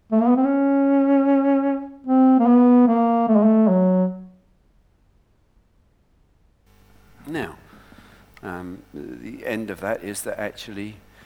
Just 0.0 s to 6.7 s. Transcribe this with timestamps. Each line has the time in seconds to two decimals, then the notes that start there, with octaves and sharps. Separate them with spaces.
0.11 A3
0.20 A#3
0.27 B3
0.36 C4
0.44 C#4
2.07 C4
2.39 A#3
2.47 B3
2.87 A#3
3.28 A3
3.36 G#3
3.43 A3
3.68 F#3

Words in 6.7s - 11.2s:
Now, um, the end of that is that actually